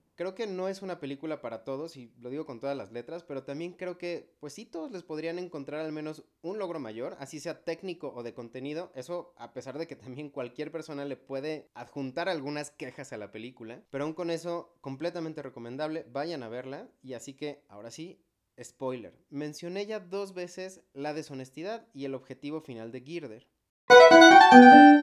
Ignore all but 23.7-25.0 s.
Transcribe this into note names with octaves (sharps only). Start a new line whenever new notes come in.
B4 F#5
E5
E4 F#5
F#5
F#4 G5
A5
B3 G5
G5
D4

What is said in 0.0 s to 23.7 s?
Creo que no es una película para todos, y lo digo con todas las letras, pero también creo que, pues sí, todos les podrían encontrar al menos un logro mayor, así sea técnico o de contenido. Eso a pesar de que también cualquier persona le puede adjuntar algunas quejas a la película. Pero aún con eso, completamente recomendable, vayan a verla. Y así que, ahora sí, spoiler. Mencioné ya dos veces la deshonestidad y el objetivo final de Girder.